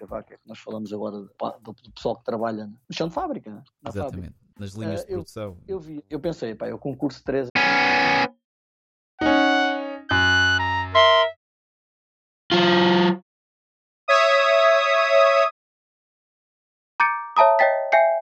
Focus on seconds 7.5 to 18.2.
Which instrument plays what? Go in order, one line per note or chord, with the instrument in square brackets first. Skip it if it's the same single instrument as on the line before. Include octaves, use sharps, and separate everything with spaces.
[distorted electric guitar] B3 C#4
[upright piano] C#4 D#4 [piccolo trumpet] F#5
[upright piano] F#2 [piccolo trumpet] F#6
[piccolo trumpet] A#5
[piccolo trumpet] A#4 [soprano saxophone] E5 [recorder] C6
[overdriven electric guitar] F#3 F4
[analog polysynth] C#5 E5 D#6
[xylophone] A#5 D6 G6 A6 C#7 D7
C#5 E5 A5 A#5 D#6
C#5 D#5 G5 A6 B6
E5 G5 G#5 G6 C7 C#7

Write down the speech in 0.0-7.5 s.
vá, que é nós falamos agora do, do, pessoal que trabalha no chão de fábrica. Exatamente. Fábrica nas linhas uh, de produção. Eu, eu, vi, eu pensei, pá, eu com curso de 3